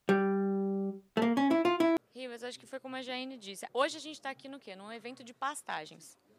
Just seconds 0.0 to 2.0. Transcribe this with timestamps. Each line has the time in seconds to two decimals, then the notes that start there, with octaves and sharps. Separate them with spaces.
0.09 G3
1.17 A3
1.22 A#3
1.37 C#4
1.51 E4
1.65 F4
1.80 E4